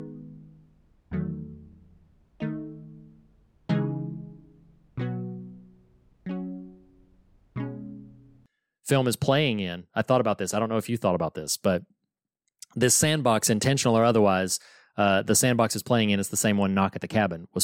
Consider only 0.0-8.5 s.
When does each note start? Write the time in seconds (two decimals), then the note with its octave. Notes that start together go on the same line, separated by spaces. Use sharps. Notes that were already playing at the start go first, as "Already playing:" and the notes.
Already playing: D#3 G#3 B3
1.11 E2 D#3 F#3 A3
2.40 D#3 A3 D#4
3.69 C#3 E3 G#3 D#4 G#4
4.97 B2 F#3 B3 F#4
6.26 F#3 C#4 F#4
7.56 B2 G#3 C#4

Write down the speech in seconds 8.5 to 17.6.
film is playing in? I thought about this. I don't know if you thought about this, but this sandbox, intentional or otherwise, uh, the sandbox is playing in is the same one Knock at the Cabin was